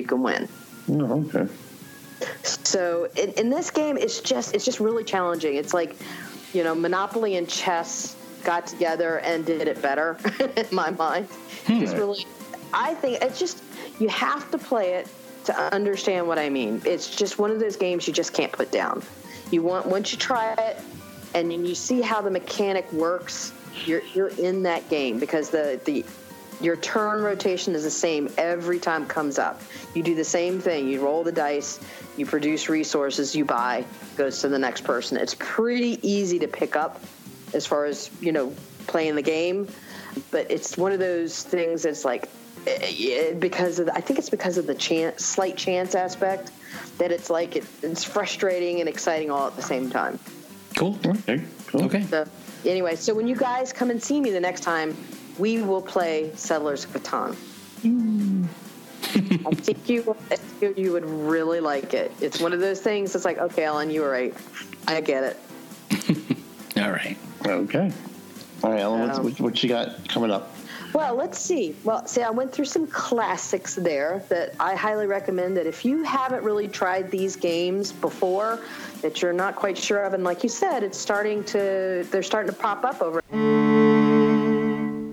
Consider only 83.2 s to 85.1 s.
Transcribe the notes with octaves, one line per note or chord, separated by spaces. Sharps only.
D3 A3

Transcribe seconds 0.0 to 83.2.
you can win Oh, okay. so in, in this game, it's just it's just really challenging. It's like you know Monopoly and chess got together and did it better in my mind. It's hmm. really, I think it's just you have to play it to understand what I mean. It's just one of those games you just can't put down. You want once you try it and then you see how the mechanic works, you're you're in that game because the the your turn rotation is the same every time it comes up. You do the same thing. You roll the dice, you produce resources, you buy, goes to the next person. It's pretty easy to pick up as far as, you know, playing the game, but it's one of those things that's like eh, eh, because of the, I think it's because of the chance, slight chance aspect that it's like it, it's frustrating and exciting all at the same time. Cool. Okay. Cool. Okay. So, Anyway, so when you guys come and see me the next time, we will play Settlers of Catan. I think you you you would really like it. It's one of those things. It's like, okay, Ellen, you were right. I get it. All right. Okay. All right, Ellen, what's, Um, what, what you got coming up? Well, let's see. Well, see, I went through some classics there that I highly recommend that if you haven't really tried these games before, that you're not quite sure of, and like you said, it's starting to they're starting to pop up over